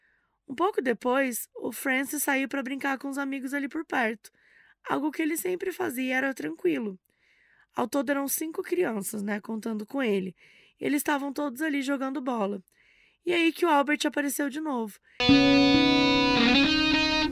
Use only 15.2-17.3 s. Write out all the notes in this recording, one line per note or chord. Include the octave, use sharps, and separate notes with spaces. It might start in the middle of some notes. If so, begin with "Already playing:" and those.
Already playing: B3
C#4
D#4
A#3
B3
C#4
D#4
D#4